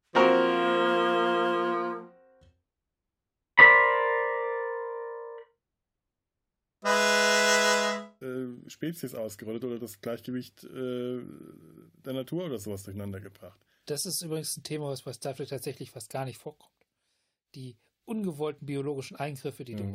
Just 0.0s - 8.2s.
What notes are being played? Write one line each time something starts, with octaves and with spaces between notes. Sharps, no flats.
F3 A#3 C4 F#4 A#4
A#4 C5 D5 B5
G#3 B4 E5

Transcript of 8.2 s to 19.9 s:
äh, Spezies ausgerottet oder das Gleichgewicht äh, der Natur oder sowas durcheinander gebracht. Das ist übrigens ein Thema, was bei Star Trek tatsächlich fast gar nicht vorkommt. Die ungewollten biologischen Eingriffe, die Mhm.